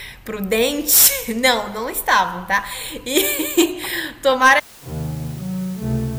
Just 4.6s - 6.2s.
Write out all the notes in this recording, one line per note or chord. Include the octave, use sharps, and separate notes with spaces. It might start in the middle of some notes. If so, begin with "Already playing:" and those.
D#2 C3
F#3
C#2 C3 A3